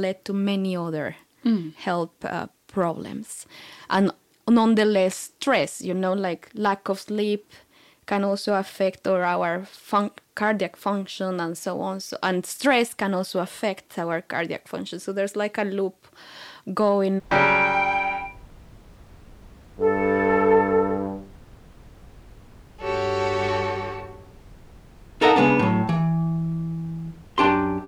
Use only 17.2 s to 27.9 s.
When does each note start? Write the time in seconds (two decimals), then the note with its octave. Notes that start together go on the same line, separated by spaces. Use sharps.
17.31 C#3 F#3 G3 G5
19.80 G2 A4
22.82 G2 F#4 G4 A4 C#5
25.21 D#4 A4 A#4 D#5 E5 F#5
25.36 C#3 G#3 B3 D4
25.59 A2 F#3
25.89 E3
27.38 F#2 D4 G4 C6